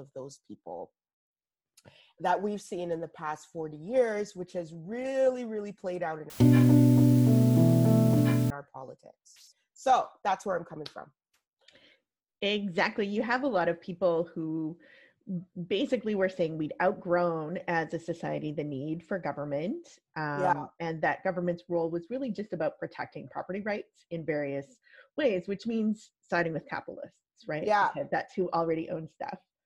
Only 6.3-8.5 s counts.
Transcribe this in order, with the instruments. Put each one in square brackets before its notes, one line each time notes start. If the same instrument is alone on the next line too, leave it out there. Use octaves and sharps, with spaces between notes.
[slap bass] B2 [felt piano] D4
[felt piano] D4
D4
A3
E3
A3
D4